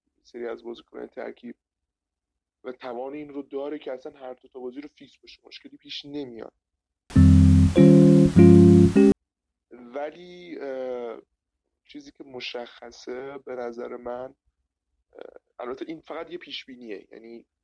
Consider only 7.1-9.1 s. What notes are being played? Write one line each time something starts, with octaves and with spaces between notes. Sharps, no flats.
F2 D#3 G3 C4
D#3 G3 C#4 F4 C5
G2 F3 G#3 C#4 F4
G#3 C#4 G4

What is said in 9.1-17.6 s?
ولی چیزی که مشخصه به نظر من البته این فقط یه پیش بینیه یعنی